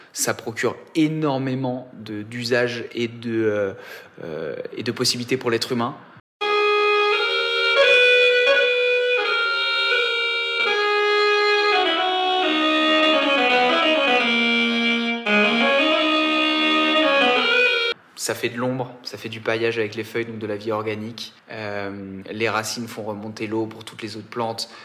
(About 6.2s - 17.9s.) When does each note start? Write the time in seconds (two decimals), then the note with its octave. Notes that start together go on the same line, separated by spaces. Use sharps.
6.42 G#4
7.13 A#4
7.76 C#5
7.83 B4
8.47 C#5
8.54 B4
9.18 G#4
9.25 A#4
9.91 B4
9.95 A#4
10.60 A#4
10.66 G#4
11.72 F#4
11.85 E4
11.98 F#4
12.43 D#4
13.03 D#4
13.14 C#4
13.21 D#4
13.25 C#4
13.37 B3
13.49 B3
13.70 E4
13.82 D#4
13.95 C#4
14.07 B3
14.20 A#3
15.26 G#3
15.44 A#3
15.61 C#4
15.79 D#4
15.91 E4
15.97 D#4
16.95 D#4
17.03 C#4
17.21 B3
17.38 A#4
17.52 B4
17.66 A#4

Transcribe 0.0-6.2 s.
ça procure énormément d'usages et de, euh, euh, et de possibilités pour l'être humain